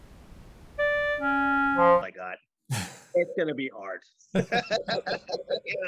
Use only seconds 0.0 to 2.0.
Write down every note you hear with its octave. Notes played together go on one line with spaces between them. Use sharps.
D5
C#4
F3